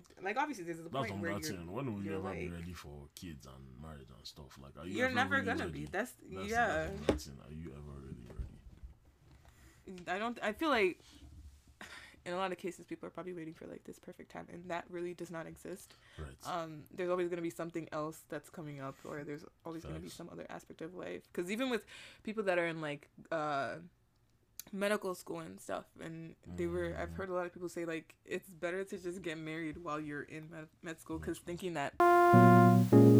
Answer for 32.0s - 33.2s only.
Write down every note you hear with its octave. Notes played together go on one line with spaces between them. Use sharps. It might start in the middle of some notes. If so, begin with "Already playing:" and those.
Already playing: F4
A#2 F#3 B3
A#2 G#3 C#4 G#4